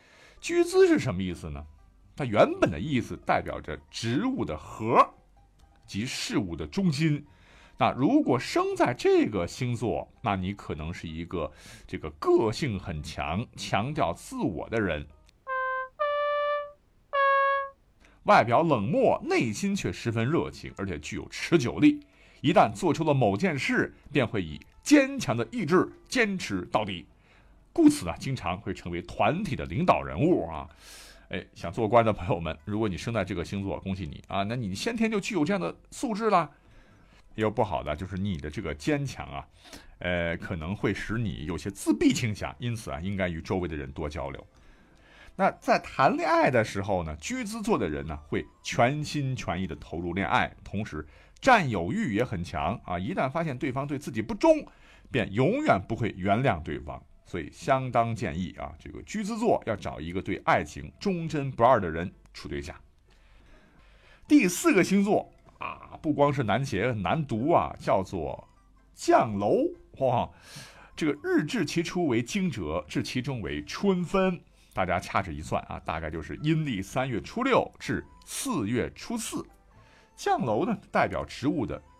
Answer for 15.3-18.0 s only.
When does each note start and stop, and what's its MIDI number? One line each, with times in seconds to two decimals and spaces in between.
15.48 15.82 72
16.01 16.69 74
17.14 17.66 73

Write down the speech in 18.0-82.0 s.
外表冷漠，内心却十分热情，而且具有持久力。一旦做出了某件事，便会以坚强的意志坚持到底。故此呢，经常会成为团体的领导人物啊。哎，想做官的朋友们，如果你生在这个星座，恭喜你啊！那你先天就具有这样的素质了也。有不好的，就是你的这个坚强啊，呃，可能会使你有些自闭倾向，因此啊，应该与周围的人多交流。那在谈恋爱的时候呢，居资座的人呢，会全心全意的投入恋爱，同时占有欲也很强啊。一旦发现对方对自己不忠，便永远不会原谅对方。所以相当建议啊，这个居资座要找一个对爱情忠贞不二的人处对象。第四个星座。啊，不光是难写难读啊，叫做降楼哇！这个日至其初为惊蛰，至其中为春分。大家掐指一算啊，大概就是阴历三月初六至四月初四。降楼呢，代表植物的